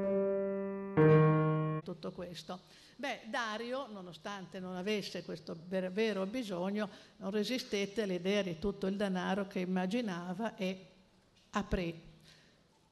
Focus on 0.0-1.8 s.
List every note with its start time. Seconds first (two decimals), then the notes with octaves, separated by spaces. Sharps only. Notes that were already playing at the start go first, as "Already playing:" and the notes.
Already playing: G3
0.97 D#3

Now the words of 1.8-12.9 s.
tutto questo. Beh, Dario, nonostante non avesse questo vero bisogno, non resistette all'idea di tutto il denaro che immaginava e aprì